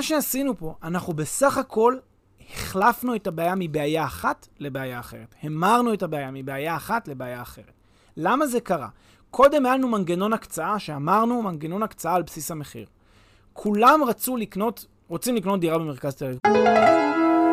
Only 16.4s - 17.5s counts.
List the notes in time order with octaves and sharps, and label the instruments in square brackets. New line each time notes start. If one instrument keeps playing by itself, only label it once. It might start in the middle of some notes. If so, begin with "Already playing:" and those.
[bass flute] A3 [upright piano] G#4
[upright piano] B4
F5
E5
F5
[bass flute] E4 [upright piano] E5
[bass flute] D4
E4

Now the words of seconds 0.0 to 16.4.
שעשינו פה, אנחנו בסך הכל החלפנו את הבעיה מבעיה אחת לבעיה אחרת. המרנו את הבעיה מבעיה אחת לבעיה אחרת. למה זה קרה? קודם היה לנו מנגנון הקצאה, שאמרנו מנגנון הקצאה על בסיס המחיר. כולם רצו לקנות רוצים לקנות דירה במרכז תל אביב.